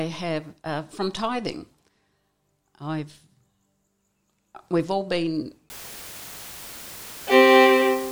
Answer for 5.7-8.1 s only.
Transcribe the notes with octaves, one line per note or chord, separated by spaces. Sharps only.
C4 G4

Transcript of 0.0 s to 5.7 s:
have uh, from tithing. I've we've all been